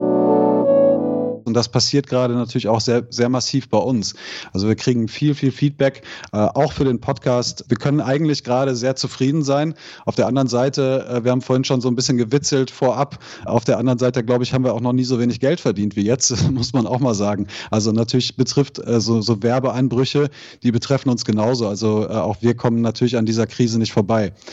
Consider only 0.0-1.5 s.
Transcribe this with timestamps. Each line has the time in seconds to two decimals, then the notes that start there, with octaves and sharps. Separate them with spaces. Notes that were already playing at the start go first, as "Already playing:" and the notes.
Already playing: B2 F#3 A3 D4
0.29 A4
0.64 A2 E3 B3 D4 C#5
0.99 B4